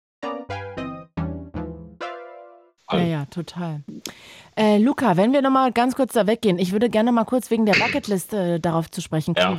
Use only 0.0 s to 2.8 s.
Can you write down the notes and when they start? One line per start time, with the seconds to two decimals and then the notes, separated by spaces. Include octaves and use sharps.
0.23 A#3 B3 C#4 D5 A#5
0.49 G2 B4 F5 G5 G#5
0.77 G1 E3 C4 D#5 D#6
1.17 E2 E3 G3 C#4 D4
1.54 D#2 G#2 E3 F3
2.01 F4 B4 C5 D5 E5 F5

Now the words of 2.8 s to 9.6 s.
Ja, ja, total. Äh, Luca, wenn wir nochmal ganz kurz da weggehen, ich würde gerne mal kurz wegen der Bucketlist äh, darauf zu sprechen kommen, Ja.